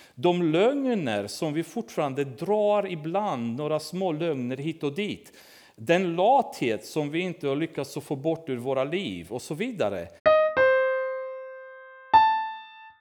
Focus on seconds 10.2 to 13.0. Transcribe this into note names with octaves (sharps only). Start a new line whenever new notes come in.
D#5
C5
A5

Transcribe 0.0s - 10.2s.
De lögner som vi fortfarande drar ibland, några små lögner hit och dit. Den lathet som vi inte har lyckats få bort ur våra liv och så vidare.